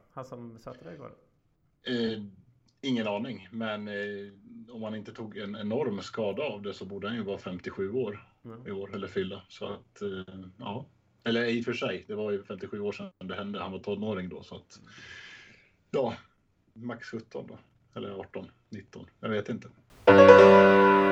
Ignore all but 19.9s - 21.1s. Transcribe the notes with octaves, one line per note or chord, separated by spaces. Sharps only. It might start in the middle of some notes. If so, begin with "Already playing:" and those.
G2 B4
C#5
B4
G3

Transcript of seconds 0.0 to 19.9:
Han som satte det igår? Eh, ingen aning, men eh, om han inte tog en enorm skada av det så borde han ju vara 57 år mm. i år, eller fylla. Så att, eh, ja. Eller i och för sig, det var ju 57 år sedan det hände. Han var tonåring då, så att... Ja, max 17 då. Eller 18, 19. Jag vet inte.